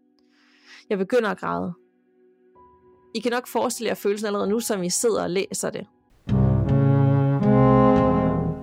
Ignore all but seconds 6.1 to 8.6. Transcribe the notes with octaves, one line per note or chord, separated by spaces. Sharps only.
C2 G#2
A2 C#3
C2 G#3 C4
D#1 E3